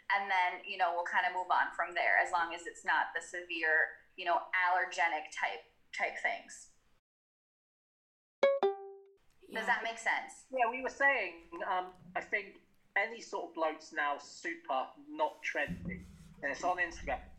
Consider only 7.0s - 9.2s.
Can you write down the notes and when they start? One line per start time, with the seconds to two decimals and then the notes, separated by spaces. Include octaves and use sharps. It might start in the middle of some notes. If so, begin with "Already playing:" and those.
8.43 C#5
8.63 G4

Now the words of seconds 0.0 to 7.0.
And then, you know, we'll kind of move on from there as long as it's not the severe, you know, allergenic type type things.